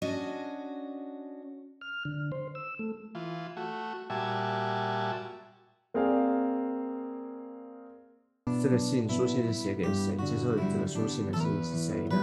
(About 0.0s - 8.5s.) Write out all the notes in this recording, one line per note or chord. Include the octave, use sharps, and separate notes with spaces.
C#4 D4 F#4 D#5
F6
D3
C5
E6
A3
E3 F4
A3 F#4
A#2 G3 F#4 E5 G#5 A5
A#3 C4 G#4 D5 F5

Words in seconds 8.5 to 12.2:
这个信书信是写给谁？接受这个书信的信是谁呢？